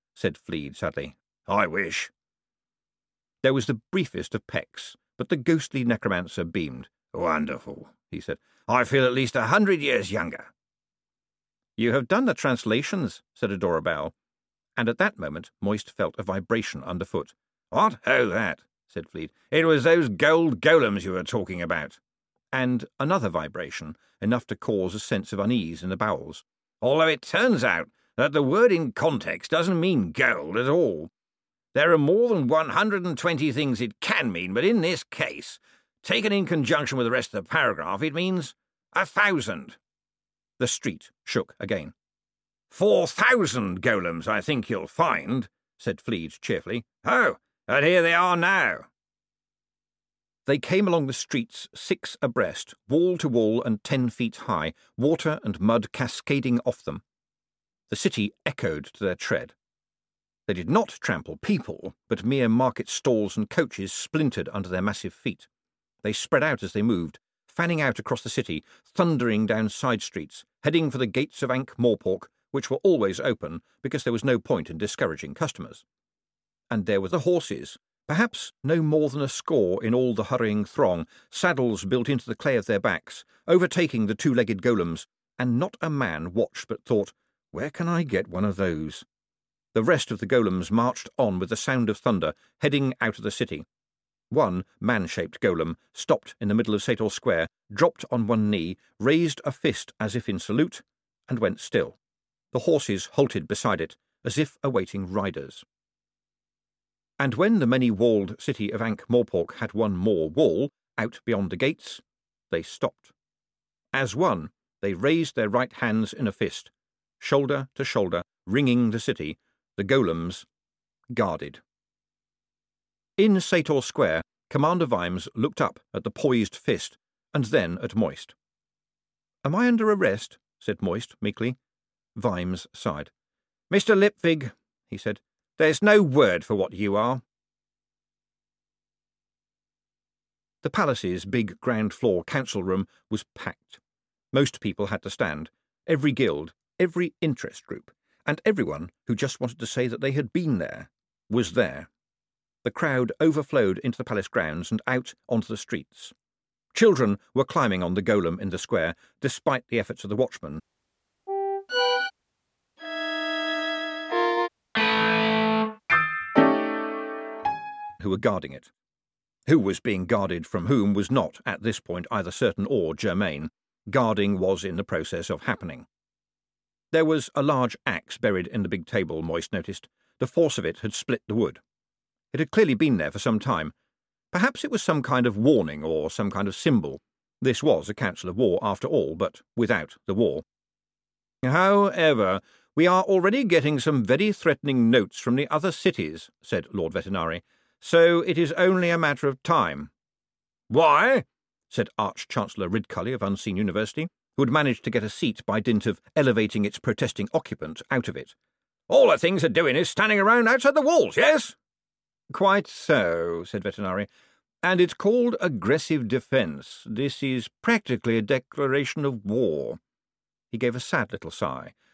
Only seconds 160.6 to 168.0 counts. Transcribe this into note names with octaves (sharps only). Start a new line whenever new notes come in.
G4
B4 G5 F#6
D#4 E5 G#6
F4 A#4
A3 B4
D#6 E6 G6 A6 C7 D7
A3 C#4 D#4 G4 A4 D5
G#5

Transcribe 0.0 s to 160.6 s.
said Flead sadly. I wish. There was the briefest of pecks, but the ghostly necromancer beamed. Wonderful, he said. I feel at least a hundred years younger. You have done the translations, said Adora Belle, and at that moment Moist felt a vibration underfoot. What? Oh, that said Flead. It was those gold golems you were talking about. and another vibration, enough to cause a sense of unease in the bowels. Although it turns out that the word in context doesn't mean gold at all. There are more than 120 things it can mean, but in this case, taken in conjunction with the rest of the paragraph, it means a thousand. The street shook again. Four thousand golems, I think you'll find, said Flead cheerfully. Oh, and here they are now. They came along the streets six abreast, wall to wall and ten feet high, water and mud cascading off them. The city echoed to their tread. They did not trample people, but mere market stalls and coaches splintered under their massive feet. They spread out as they moved, fanning out across the city, thundering down side streets, heading for the gates of Ankh Morpork, which were always open because there was no point in discouraging customers. And there were the horses, perhaps no more than a score in all the hurrying throng, saddles built into the clay of their backs, overtaking the two legged golems, and not a man watched but thought, Where can I get one of those? The rest of the golems marched on with the sound of thunder, heading out of the city. One man shaped golem stopped in the middle of Sator Square, dropped on one knee, raised a fist as if in salute, and went still. The horses halted beside it, as if awaiting riders. And when the many walled city of Ankh Morpork had one more wall, out beyond the gates, they stopped. As one, they raised their right hands in a fist, shoulder to shoulder, ringing the city, the golems guarded. In Sator Square, Commander Vimes looked up at the poised fist and then at Moist. Am I under arrest? said Moist meekly. Vimes sighed. Mr. Lipwig, he said, there's no word for what you are. The palace's big ground floor council room was packed. Most people had to stand, every guild, every interest group, and everyone who just wanted to say that they had been there was there. The crowd overflowed into the palace grounds and out onto the streets. Children were climbing on the golem in the square, despite the efforts of the watchmen